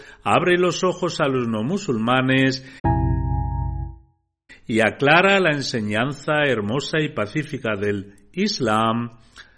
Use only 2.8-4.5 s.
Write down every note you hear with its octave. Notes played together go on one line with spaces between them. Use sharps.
A#1 F2 C3 E4 G#5 A#5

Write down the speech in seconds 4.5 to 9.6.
y aclara la enseñanza hermosa y pacífica del Islam